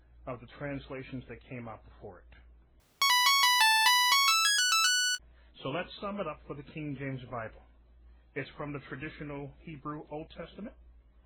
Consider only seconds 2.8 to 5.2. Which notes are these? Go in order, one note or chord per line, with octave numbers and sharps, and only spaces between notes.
C#6
B5
C#6
B5
A5
B5
C#6
E6
G#6
F#6
E6
F#6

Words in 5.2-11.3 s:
So let's sum it up for the King James Bible. It's from the traditional Hebrew Old Testament,